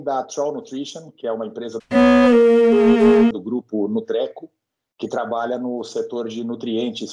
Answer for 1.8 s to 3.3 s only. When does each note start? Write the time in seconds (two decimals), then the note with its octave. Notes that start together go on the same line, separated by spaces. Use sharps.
1.92 B3 C#5
2.32 A#3 A#4
2.72 G#4
2.99 G#4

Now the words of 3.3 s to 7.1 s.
do grupo Nutreco, que trabalha no setor de nutrientes